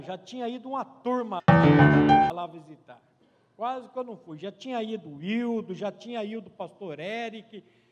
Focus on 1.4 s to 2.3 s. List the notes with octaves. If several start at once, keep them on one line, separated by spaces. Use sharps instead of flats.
E2
D3
D2
D3
G5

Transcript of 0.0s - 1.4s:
já tinha ido uma turma